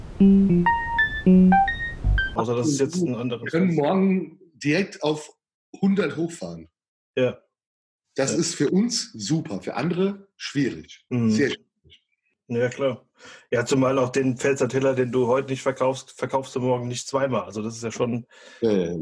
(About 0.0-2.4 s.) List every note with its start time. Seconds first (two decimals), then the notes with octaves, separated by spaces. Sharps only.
0.20 G3
0.50 F3
0.66 A#5
0.98 A6
1.26 F#3
1.52 G5
1.68 A#6
2.04 G1
2.18 G6